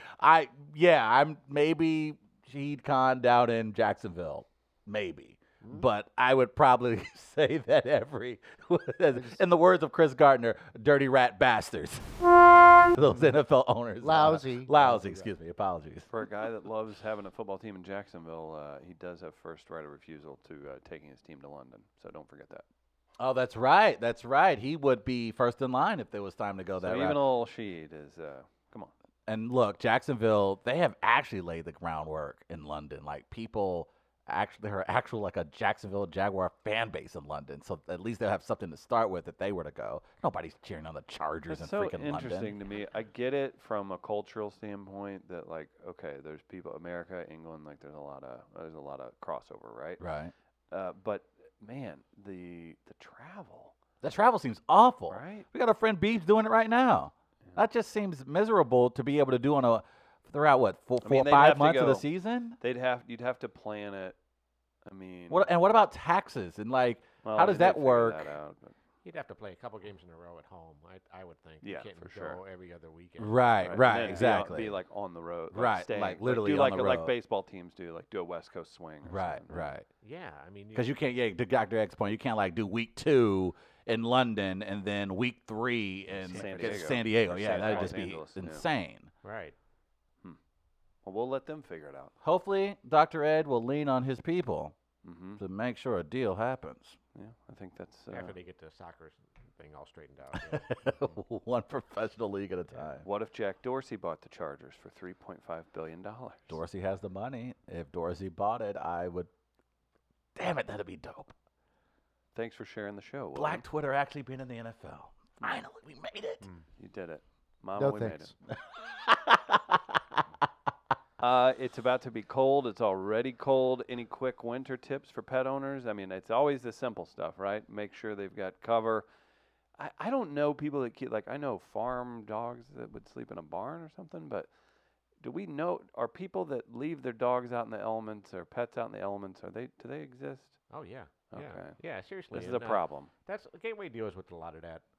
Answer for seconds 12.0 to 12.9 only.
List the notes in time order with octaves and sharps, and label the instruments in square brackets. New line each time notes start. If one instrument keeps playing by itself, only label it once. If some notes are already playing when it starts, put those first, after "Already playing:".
[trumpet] F4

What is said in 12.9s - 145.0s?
Those NFL owners, Hmm. Lousy. lousy. Lousy, Excuse me, apologies. For a guy that loves having a football team in Jacksonville, uh, he does have first right of refusal to uh, taking his team to London. So don't forget that. Oh, that's right. That's right. He would be first in line if there was time to go So that even route. old Sheed is uh, come on. And look, Jacksonville, they have actually laid the groundwork in London. Like people actually there are actual like a Jacksonville Jaguar fan base in London. So at least they'll have something to start with if they were to go. Nobody's cheering on the Chargers It's in so freaking interesting London. to me. I get it from a cultural standpoint that like okay, there's people America, England, like there's a lot of there's a lot of crossover, right? Right. Uh, but man, the the travel, The travel seems awful. Right. We got our friend Beebs doing it right now. That just seems miserable to be able to do on a throughout what four, I four mean, they'd five have to months of the season. they'd have you'd have to plan it. I mean, What and what about taxes and like well, how does that work? That out, You'd have to play a couple games in a row at home. I I would think. Yeah, you can't for go sure. every other weekend. Right, and right, then be on- exactly. Be, like on the road, like Right, staying, like literally do on like the like baseball teams do, like do a West Coast swing. Or right, something. right. Yeah, I mean, Because you can't, yeah, to Dr. X point, you can't like do week two in London and then week three in San San Diego. Diego. San Diego. Yeah, San- that'd Los just be Angeles, yeah. insane. right. Well, we'll let them figure it out. Hopefully, Dr. Ed will lean on his people Mm-hmm. to make sure a deal happens. Yeah, I think that's. Uh, After they get the soccer thing all straightened out. Yeah. One professional league at a time. what if Jack Dorsey bought the Chargers for three point five billion dollars? Dorsey has the money. If Dorsey bought it, I would. Damn it, that'd be dope. Thanks for sharing the show. William. Black Twitter actually being in the NFL. Finally, we made it. You did it, Mama. No we thanks. made it. Uh, it's about to be cold. It's already cold. Any quick winter tips for pet owners? I mean, it's always the simple stuff, right? Make sure they've got cover. I, I don't know people that keep like I know farm dogs that would sleep in a barn or something, but do we know are people that leave their dogs out in the elements or pets out in the elements? Are they do they exist? oh yeah. Yeah. Okay. Yeah. Seriously. This is a and, uh, problem. That's Gateway deals with a lot of that,